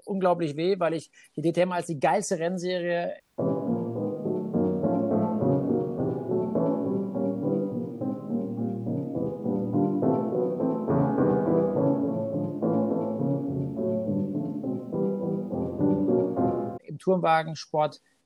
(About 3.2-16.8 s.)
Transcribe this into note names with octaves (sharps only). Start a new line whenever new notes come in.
C3 E3 G#3 C#4 E4
A#2 F3 A#3
D#3 G#3 B3
D#3 F#3 A3
F#2 D#3 F#3 A#3
A2 F3 A3 C#4 F4
G#2 F3 A3
E2 C#3 F#3 A#3 D#4
D#3 F#3 A#3
E2 C3 E3
B2 F#3 A3
E3 A3 C#4 E4
B2 G3 C4
A#2 G3 A#3 C#4
D3 G3 B3 E4
C3 F3 A#3
C3 D#3 G#3 C4
A#2 G3 A#3 C#4
A#2 G3 C4
C#3 F3 A#3 D#4
E2 C3 E3 G#3 B3
A#2 G3 B3 D4
D3 G3 A#3 D4 F4
C3 E3 A3 C4 F4
D#3 F#3 B3
E3 A3 C4
E2 C#3 E3 A3
E2 C3 D#3 G3 B3
E3 G3 B3 E4
C#3 E3 A3 C#4
A2 F3 A3
D3 F3 G#3
A2 E3 A3 C#4 F4
A2 E3 A3 C4
C#3 F3 A#3
F2 C#3 F#3 A3
A2 F#3 A3
G2 D3 F#3 B3 D4
D3 F3 A3 C#4 F4
B2 G#3 C4
E3 G3 B3
E3 G3 B3
F2 C3 F3 G#3 B3
F#2 D3 G3 B3 D4
B2 F#3 A#3 C#4
E2 B2 G#3 C4 F4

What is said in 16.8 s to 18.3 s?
im Turmwagensport